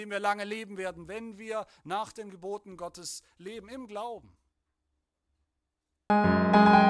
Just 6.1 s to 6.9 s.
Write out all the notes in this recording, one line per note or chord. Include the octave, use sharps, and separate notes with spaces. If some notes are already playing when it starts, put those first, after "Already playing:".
Already playing: G#3 G#5
F#2
G#3 G#5
G#5
G5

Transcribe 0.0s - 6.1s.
dem wir lange leben werden, wenn wir nach den Geboten Gottes leben, im Glauben.